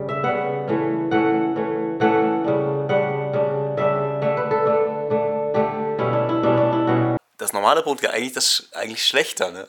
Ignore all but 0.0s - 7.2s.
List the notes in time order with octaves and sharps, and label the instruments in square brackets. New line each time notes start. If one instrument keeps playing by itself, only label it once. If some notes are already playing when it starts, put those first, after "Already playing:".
Already playing: [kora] C#3 G3
E5
C#3 G3 B3 F#5
E3 A3 C#4
E3 A3 C#4 F#5
E3 A3 C#4
E3 A3 C#4 F#5
C#3 G3 D4
C#3 G3 D4 F#5
C#3 G3 D4
C#3 G3 D4 E5
D3 A3 D4 E5
B4
A4
D3 A3 D4
D3 A3 D4
D3 A3 D4 G4
B2 G3 C#4 E4
D4
E4
B2 G3 C#4 D4
D4
E4
B2 G3 C#4 F#4